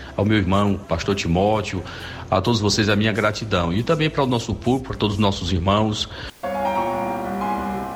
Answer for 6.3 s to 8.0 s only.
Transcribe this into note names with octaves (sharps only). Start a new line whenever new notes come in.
C2 C#5 F5
F5 G#5
C2
G5 A#5
A#2 A#5 C#6
C2
G3
C2
C2 G#5 C6
C2
C3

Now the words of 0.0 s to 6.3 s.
ao meu irmão, pastor Timóteo, a todos vocês a minha gratidão. E também para o nosso público, para todos os nossos irmãos,